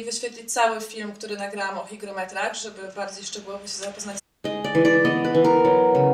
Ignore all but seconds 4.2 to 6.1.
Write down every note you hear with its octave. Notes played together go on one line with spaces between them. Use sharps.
G#3 D#5
D5
E3
D5
B3 D#5
B4
E3
A#4
F#3
C#3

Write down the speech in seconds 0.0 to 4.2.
wyświetlić cały film, który nagrałam o hygrometrach, żeby bardziej szczegółowo się zapoznać